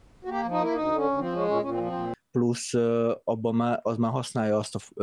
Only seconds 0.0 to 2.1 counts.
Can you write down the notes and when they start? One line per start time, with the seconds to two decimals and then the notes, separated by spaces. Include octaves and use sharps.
0.25 F#4
0.28 A#3 G4
0.44 F3
0.51 D#4
0.58 A#3 E4
0.73 D2 D#4
0.88 D3
0.96 C#4
1.03 D2
1.18 F3 C4
1.33 G#3 C#4
1.47 A#2 C#4
1.62 A#2 C#4
1.71 C4
1.77 F3
1.86 C4
1.92 A#2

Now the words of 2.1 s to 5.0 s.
plusz abban már, az már használja azt a